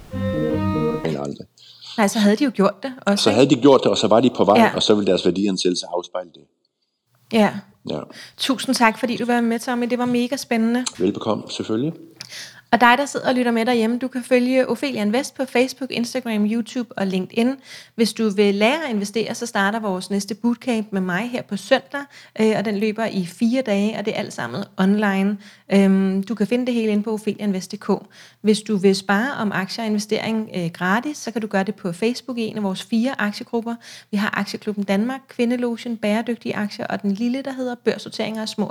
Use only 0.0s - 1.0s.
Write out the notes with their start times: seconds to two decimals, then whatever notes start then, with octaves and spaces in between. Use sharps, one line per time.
0.13 G2 C4
0.33 D#3 A#3
0.53 G2 D#4
0.74 D#3 A#3